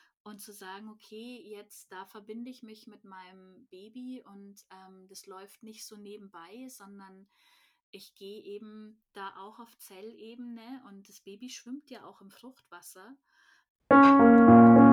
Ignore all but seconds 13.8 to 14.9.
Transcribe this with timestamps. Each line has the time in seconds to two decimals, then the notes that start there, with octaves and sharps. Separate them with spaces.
13.91 C#4
14.19 A#3
14.48 A#2
14.76 C#4